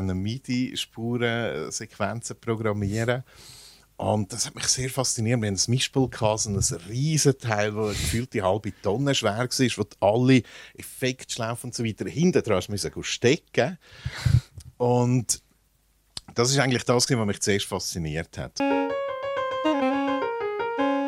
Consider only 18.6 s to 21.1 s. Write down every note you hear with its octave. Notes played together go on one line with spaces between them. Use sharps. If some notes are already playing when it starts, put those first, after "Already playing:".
Already playing: C#4
A#4
C#5
C5
C#5
C5
C5
D#4 C5
C#4
C4 C5
C#4 C#5
C5
A#4
G#4
A#4
C#4 C5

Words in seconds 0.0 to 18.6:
MIDI-Spuren, Sequenzen programmieren. Und das hat mich sehr fasziniert. Wir haben ein Mischpult gehabt, so ein riesen Teil, das gefühlt die halbe Tonne schwer war, wo alle Effektschläufe und so weiter hinten dran stecken. Und das ist eigentlich das, was mich zuerst fasziniert hat.